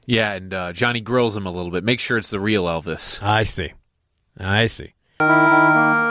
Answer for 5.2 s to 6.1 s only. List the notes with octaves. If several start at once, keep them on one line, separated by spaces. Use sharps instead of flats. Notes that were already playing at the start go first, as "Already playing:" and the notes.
Already playing: D#3 A#4
E4
D#3
A#3